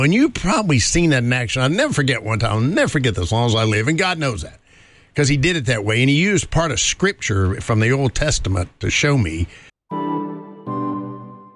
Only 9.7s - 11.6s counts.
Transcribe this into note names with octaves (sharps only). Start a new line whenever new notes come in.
E3 G3 D4 A4 B5
B2 G3 D4 C6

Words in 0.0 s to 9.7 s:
And you've probably seen that in action. I'll never forget one time. I'll never forget this as long as I live. And God knows that. because he did it that way. And he used part of scripture from the Old Testament to show me